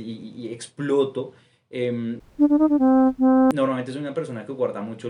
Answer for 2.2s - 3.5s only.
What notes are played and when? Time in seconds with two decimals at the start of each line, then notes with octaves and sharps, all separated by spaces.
2.39 D4
2.49 D4
2.59 D#4
2.69 D4
2.79 C4
3.19 C4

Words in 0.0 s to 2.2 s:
y, y, exploto. Em,